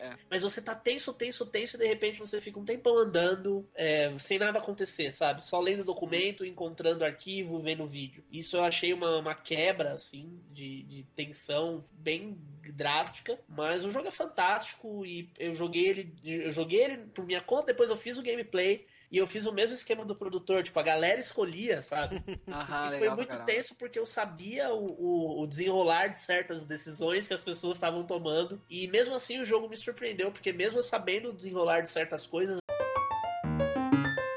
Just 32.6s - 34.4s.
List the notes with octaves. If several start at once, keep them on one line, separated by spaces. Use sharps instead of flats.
D5
C5
C#6
A5
F5
D#2
C#5
C4
C#3
A6
C5